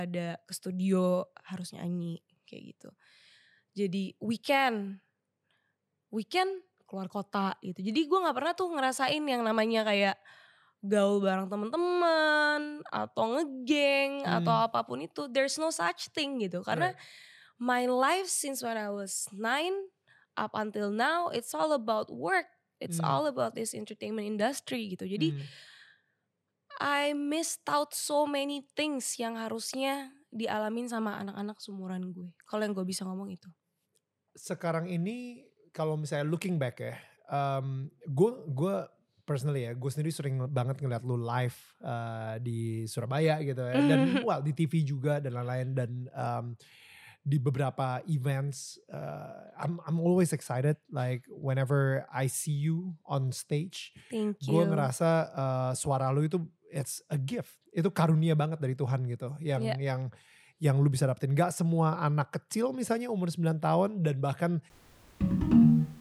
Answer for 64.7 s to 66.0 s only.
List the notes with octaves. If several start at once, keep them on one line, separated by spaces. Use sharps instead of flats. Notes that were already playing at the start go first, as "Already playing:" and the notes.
F#3
B3
D#4
A#3
D#3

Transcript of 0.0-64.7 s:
ada ke studio harus nyanyi kayak gitu jadi weekend weekend keluar kota gitu jadi gue nggak pernah tuh ngerasain yang namanya kayak gaul bareng temen-temen atau ngegeng Hmm. atau apa pun itu there's no such thing gitu karena Right. My life since when I was nine up until now it's all about work it's Hmm. all about this entertainment industry gitu jadi Hmm. I missed out so many things yang harusnya dialamin sama anak-anak sumuran gue. Kalau yang gue bisa ngomong itu. sekarang ini kalau misalnya looking back ya, gue gue personally ya, gue sendiri sering banget ngeliat lu live uh, di Surabaya gitu ya, dan well di TV juga dan lain-lain dan um, di beberapa events, uh, I'm I'm always excited like whenever I see you on stage, Thank gue you. ngerasa uh, suara lu itu it's a gift, itu karunia banget dari Tuhan gitu, yang Iya. yang yang lu bisa dapetin. Gak semua anak kecil misalnya umur 9 tahun dan bahkan